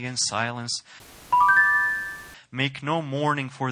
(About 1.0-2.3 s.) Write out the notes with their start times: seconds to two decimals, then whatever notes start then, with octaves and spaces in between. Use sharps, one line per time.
1.32 B5
1.41 D6
1.49 G6
1.57 A6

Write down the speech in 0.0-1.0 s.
in silence.